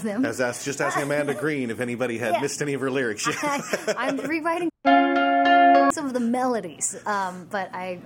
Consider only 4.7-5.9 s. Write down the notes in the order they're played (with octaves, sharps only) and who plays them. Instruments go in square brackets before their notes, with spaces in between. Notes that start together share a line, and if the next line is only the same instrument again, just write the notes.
[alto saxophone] C#4 [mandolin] F4
[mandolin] F4
F4
C#5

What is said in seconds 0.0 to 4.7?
them. As asked, just asking Amanda Green if anybody had Yeah. missed any of her lyrics. I'm rewriting